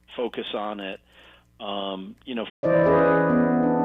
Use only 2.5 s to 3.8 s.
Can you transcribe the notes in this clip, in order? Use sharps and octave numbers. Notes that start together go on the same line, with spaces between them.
E3 E4 C5 D5 D#5
C#4 G#4 B4 D#5
B3
D4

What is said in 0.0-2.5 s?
focus on it. Um, you know,